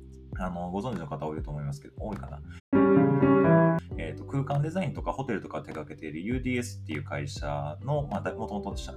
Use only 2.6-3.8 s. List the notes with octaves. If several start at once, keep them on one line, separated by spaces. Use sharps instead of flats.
G3 C#4
C#3
G3 C#4
E3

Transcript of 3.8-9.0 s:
えっ、ー、と、空間デザインとかホテルとか手掛けている UDS っていう会社の、まあ、もともと